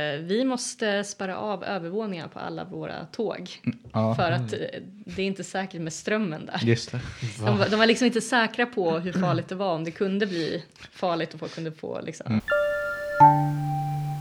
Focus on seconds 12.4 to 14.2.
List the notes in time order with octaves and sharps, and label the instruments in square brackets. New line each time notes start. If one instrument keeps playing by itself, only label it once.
[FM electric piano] D5 F6 A6
[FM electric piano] D3 G5 [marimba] A5